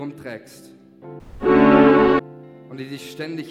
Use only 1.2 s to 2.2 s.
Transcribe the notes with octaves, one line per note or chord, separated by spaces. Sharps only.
D3 A3 C#4 F#4
F#4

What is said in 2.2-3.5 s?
und die dich ständig